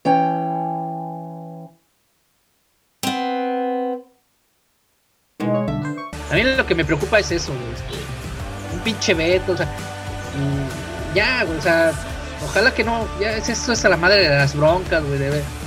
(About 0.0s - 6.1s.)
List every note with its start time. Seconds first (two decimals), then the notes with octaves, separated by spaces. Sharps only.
0.05 E3 C#4 G5
3.03 B3 C4
5.40 B2 D#3 E3 G#3
5.54 C#5
5.68 B1 G2 D3 E5 B6
5.82 D4 B4 C5
5.98 C#6